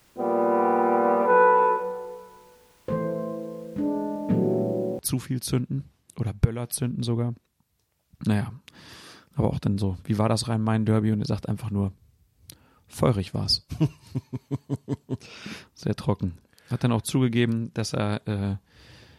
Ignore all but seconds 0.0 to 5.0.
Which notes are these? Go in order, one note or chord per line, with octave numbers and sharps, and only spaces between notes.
A#2 F3 G3 B3
F#3 A4 B4
E3 A3 C5
G#3 D4
A#2 E3 F#3 G3 A3 B3